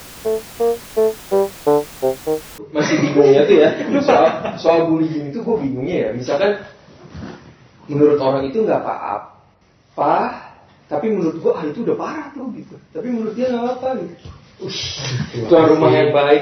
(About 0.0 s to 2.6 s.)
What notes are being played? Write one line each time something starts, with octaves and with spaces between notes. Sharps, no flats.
A3
A#3
A3
G3
D3
C3
D#3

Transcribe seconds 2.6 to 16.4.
masih bingungnya tuh ya. Soal soal bullying itu gue bingungnya ya. Misalkan menurut orang itu nggak apa-apa tapi menurut gue ah itu udah parah tuh gitu. Tapi menurut dia nggak apa gitu. Tuan rumah yang baik.